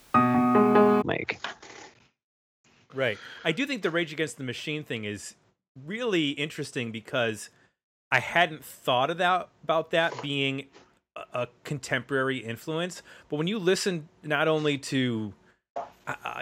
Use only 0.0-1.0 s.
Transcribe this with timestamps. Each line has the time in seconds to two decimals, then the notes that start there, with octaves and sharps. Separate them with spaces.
0.14 B2 D#6
0.34 B2
0.55 G#3
0.75 G#3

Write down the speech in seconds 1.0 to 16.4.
make. Right. I do think the Rage Against the Machine thing is really interesting because I hadn't thought about about that being a contemporary influence. But when you listen not only to uh,